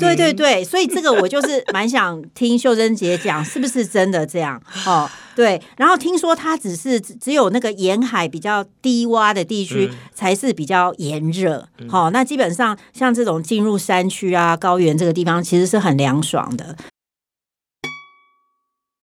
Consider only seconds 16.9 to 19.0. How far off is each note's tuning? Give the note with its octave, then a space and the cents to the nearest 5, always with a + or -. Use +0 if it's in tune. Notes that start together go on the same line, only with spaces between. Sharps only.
C#6 +40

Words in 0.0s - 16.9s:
对对对，所以这个我就是蛮想听秀珍姐讲，是不是真的这样？哦，对。然后听说它只是只有那个沿海比较低洼的地区才是比较炎热。好、嗯哦，那基本上像这种进入山区啊、高原这个地方，其实是很凉爽的。